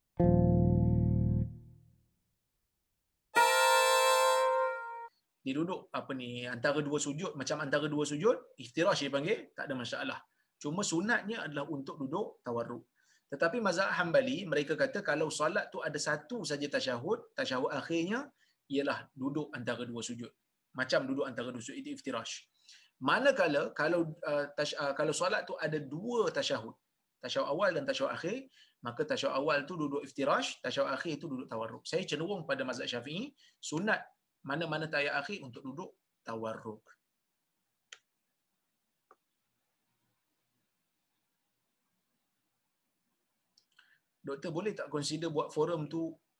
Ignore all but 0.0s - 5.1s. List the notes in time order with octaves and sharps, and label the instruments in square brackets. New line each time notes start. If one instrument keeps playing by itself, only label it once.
[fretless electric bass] D#1 F3
[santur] A#4 [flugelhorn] C5 [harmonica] E5 A5